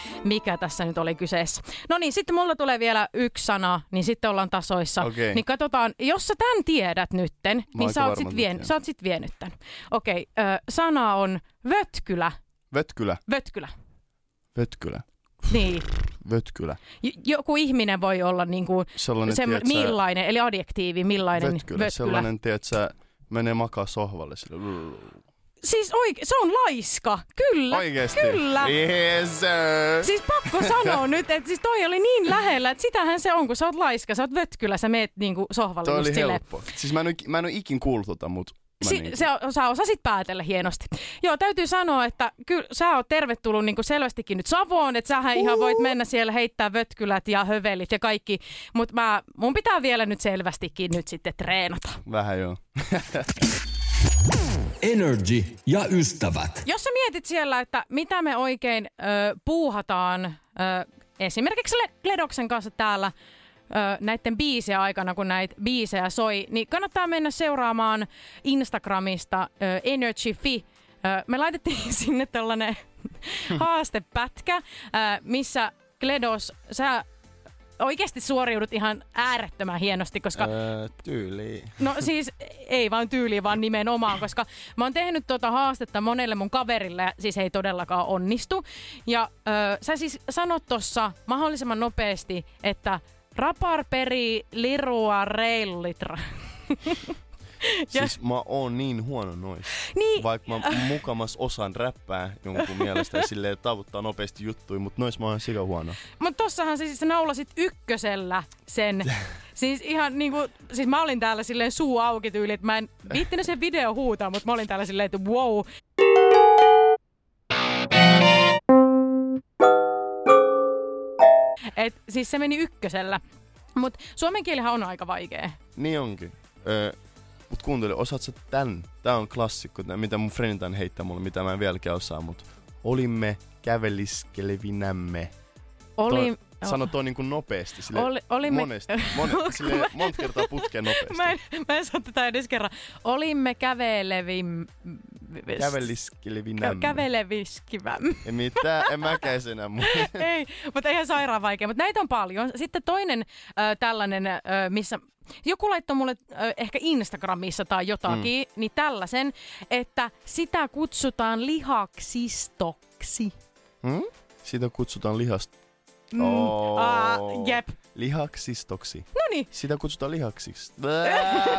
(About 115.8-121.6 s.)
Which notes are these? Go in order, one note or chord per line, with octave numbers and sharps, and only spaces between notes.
G4 G#4 A#4
F#5
A4 G#5
A4 F#5
B1
B2 F3 G3 A3 D#5 F#5
F4 D5 A#5
C4
D#4 G4 B4 D#5 F#5 D#6
C#4 G#4 A4 C5 D6 E6
D#5 E5 G5 A#5